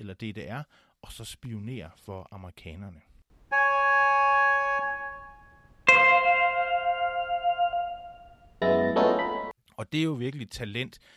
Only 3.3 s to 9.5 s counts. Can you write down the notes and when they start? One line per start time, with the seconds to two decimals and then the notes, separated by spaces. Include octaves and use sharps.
3.52 C#5 G#5
5.89 C5 F5
8.62 F#2 G#3 B3 E4 A6 A#6
8.96 A3 B3 C#4 D#4 F4 A4
9.19 B5